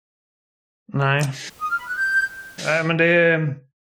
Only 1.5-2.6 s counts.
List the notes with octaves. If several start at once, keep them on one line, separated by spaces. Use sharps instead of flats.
D#6
F6
B5
F#6
G6